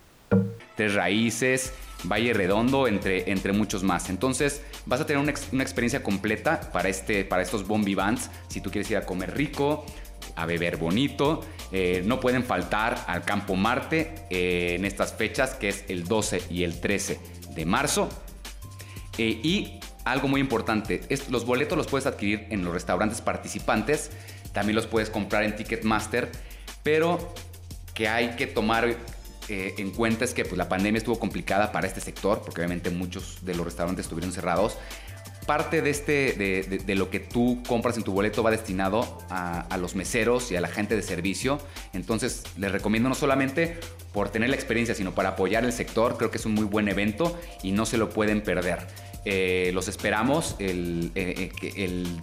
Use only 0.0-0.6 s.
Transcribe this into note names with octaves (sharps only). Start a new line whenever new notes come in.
A2 E3 G3 A#4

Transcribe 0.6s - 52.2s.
Tres Raíces, Valle Redondo, entre, entre muchos más. Entonces vas a tener una, ex- una experiencia completa para, este, para estos Bombi Bands. Si tú quieres ir a comer rico, a beber bonito, eh, no pueden faltar al Campo Marte eh, en estas fechas, que es el 12 y el 13 de marzo. Eh, y algo muy importante, es- los boletos los puedes adquirir en los restaurantes participantes, también los puedes comprar en Ticketmaster, pero que hay que tomar eh, en cuenta es que pues, la pandemia estuvo complicada para este sector, porque obviamente muchos de los restaurantes estuvieron cerrados. Parte de, este, de, de, de lo que tú compras en tu boleto va destinado a, a, los meseros y a la gente de servicio. Entonces, les recomiendo no solamente por tener la experiencia, sino para apoyar el sector. Creo que es un muy buen evento y no se lo pueden perder. Eh, los esperamos el, eh, eh, el,